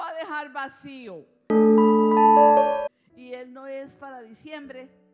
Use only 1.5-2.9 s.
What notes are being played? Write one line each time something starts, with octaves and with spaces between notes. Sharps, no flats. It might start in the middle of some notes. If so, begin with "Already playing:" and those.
Already playing: A3 D4 A4
B5
B5
A5
D5
C#5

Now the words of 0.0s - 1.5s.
va a dejar vacío.